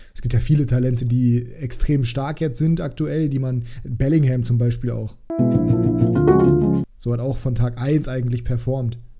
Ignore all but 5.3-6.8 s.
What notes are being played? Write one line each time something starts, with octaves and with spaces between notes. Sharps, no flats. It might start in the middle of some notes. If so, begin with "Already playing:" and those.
Already playing: E4
B2 G#3
A#1
A#2 F3
A#1
A#2 F3
D2 F4
C#3 F3 G#3 F#4
F4
D2
C#3 F3 G#3